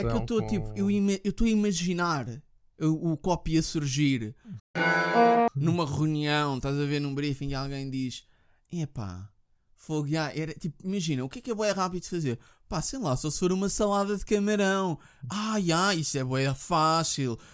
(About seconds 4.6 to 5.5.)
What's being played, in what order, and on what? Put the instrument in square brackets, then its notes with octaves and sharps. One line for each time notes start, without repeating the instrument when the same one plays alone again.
[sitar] F2 C3 E3
[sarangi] A#3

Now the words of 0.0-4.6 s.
É que eu estou com- tipo, eu ima- estou a imaginar o, o copy a surgir Uhum.